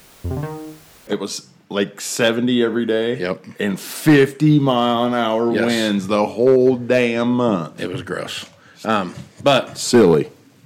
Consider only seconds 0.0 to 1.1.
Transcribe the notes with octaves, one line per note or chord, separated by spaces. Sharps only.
F2
C3
D3
D#3